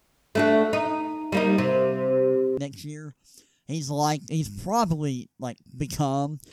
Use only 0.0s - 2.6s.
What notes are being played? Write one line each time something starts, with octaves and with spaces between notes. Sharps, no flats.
A3 D4 F#4
D#4
G3 A#3 D#4
C3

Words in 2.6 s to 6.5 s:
next year, he's like he's probably like become